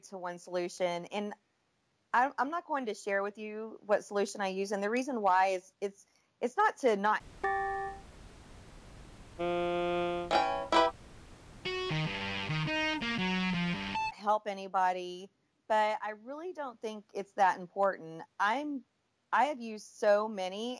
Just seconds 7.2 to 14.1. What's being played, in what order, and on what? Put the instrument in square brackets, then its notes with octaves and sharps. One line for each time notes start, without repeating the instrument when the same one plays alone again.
[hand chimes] G4 G5 D6 A6 A#6
[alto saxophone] F3
[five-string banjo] E3 C#4 G5
[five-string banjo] E4 G4 B4 [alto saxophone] E5
[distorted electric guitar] F#4
D#3
G2
D#3
D#4
A#3
F#3
F3
G2
A5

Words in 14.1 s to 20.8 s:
help anybody, but I really don't think it's that important. I'm I have used so many,